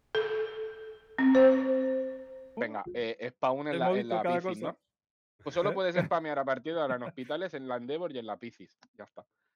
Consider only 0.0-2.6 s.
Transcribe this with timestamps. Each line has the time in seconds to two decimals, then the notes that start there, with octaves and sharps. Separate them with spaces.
0.15 A4
1.18 C4
1.35 C5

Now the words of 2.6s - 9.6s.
venga, eh, spawn en la, en la cosa. ¿no? Pues solo puedes spamear a partir de ahora en hospitales, en la Endeavor y en la Piscis. Ya está.